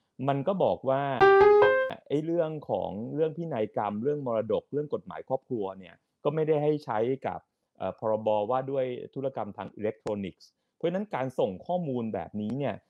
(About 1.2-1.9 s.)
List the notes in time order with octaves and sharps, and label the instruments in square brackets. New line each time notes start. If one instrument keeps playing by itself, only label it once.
[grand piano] G4
G#4
C5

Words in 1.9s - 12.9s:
ไอ้เรื่องของเรื่องพินัยกรรม เรื่องมรดก เรื่องกฎหมายครอบครัวเนี่ยก็ไม่ได้ให้ใช้กับพรบว่าด้วยธุรกรรมทางอิเล็กทรอนิกส์ เพราะฉะนั้นการส่งข้อมูลแบบนี้เนี่ย